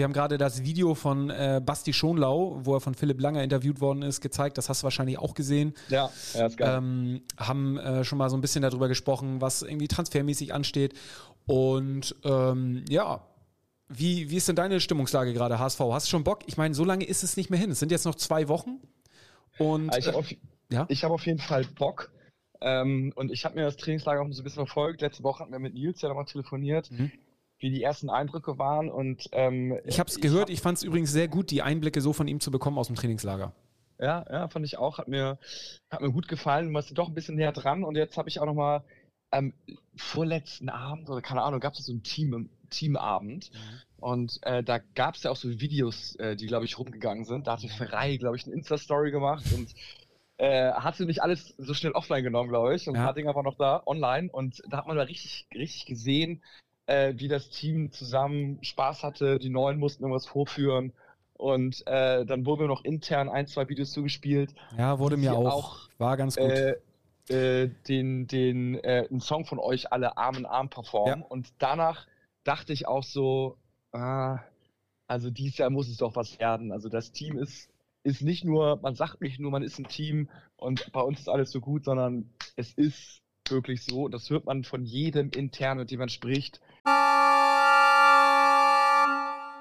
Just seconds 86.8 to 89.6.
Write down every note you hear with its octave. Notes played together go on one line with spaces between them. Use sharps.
C#4 A5 D6 F6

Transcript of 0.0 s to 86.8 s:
Wir haben gerade das Video von äh, Basti Schonlau, wo er von Philipp Langer interviewt worden ist, gezeigt. Das hast du wahrscheinlich auch gesehen. Ja, ja, ist geil. ähm, haben äh, schon mal so ein bisschen darüber gesprochen, was irgendwie transfermäßig ansteht. Und ähm, ja, wie, wie ist denn deine Stimmungslage gerade, HSV? Hast du schon Bock? Ich meine, so lange ist es nicht mehr hin. Es sind jetzt noch zwei Wochen. Und ich habe auf, ja? ich hab auf jeden Fall Bock. Ähm, und ich habe mir das Trainingslager auch so ein bisschen verfolgt. Letzte Woche hatten wir mit Nils ja nochmal telefoniert, wie die ersten Eindrücke waren. Und ähm, ich habe es gehört. Ich fand es übrigens sehr gut, die Einblicke so von ihm zu bekommen aus dem Trainingslager. Ja, ja, fand ich auch. Hat mir, hat mir gut gefallen. Du warst doch ein bisschen näher dran. Und jetzt habe ich auch noch mal ähm, vorletzten Abend oder keine Ahnung, gab es so einen Team, Teamabend. Und äh, da gab es ja auch so Videos, äh, die, glaube ich, rumgegangen sind. Da hatte Ferrari, glaube ich, eine Insta-Story gemacht und äh, hatte nicht alles so schnell offline genommen, glaube ich. Und Ja. ein paar Dinge waren noch da, online. Und da hat man da richtig, richtig gesehen, äh, wie das Team zusammen Spaß hatte. Die Neuen mussten irgendwas vorführen. Und äh, dann wurden mir noch intern ein, zwei Videos zugespielt. Ja, wurde mir auch. auch, War ganz gut. Äh, äh, den, den, äh, einen Song von euch alle Arm in Arm performen. Ja. Und danach dachte ich auch so, ah, also dieses Jahr muss es doch was werden. Also das Team ist, ist nicht nur, man sagt nicht nur, man ist ein Team und bei uns ist alles so gut, sondern es ist wirklich so. Das hört man von jedem intern, mit dem man spricht.